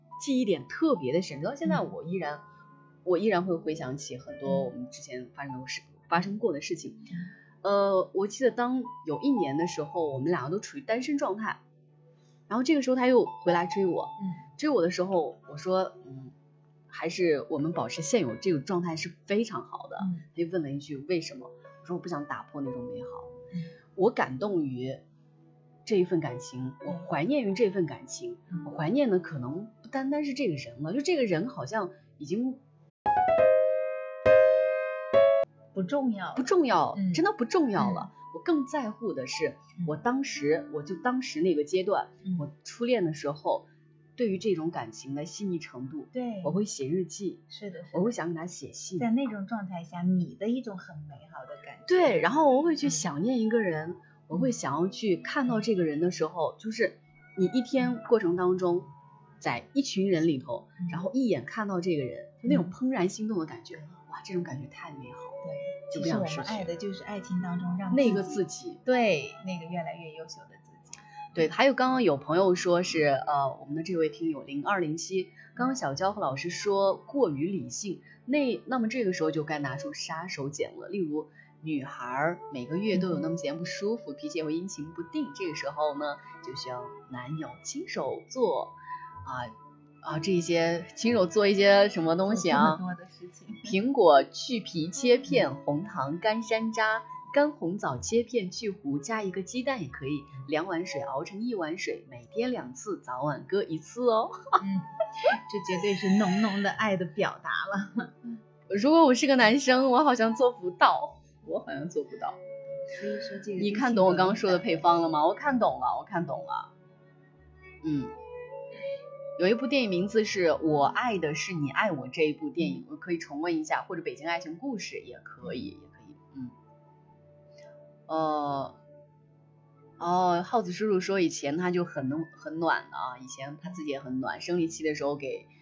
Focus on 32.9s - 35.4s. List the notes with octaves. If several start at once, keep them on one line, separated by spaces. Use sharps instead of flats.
G#5
F#5
E5
C5 D#5
C5 D#5
C#5 E5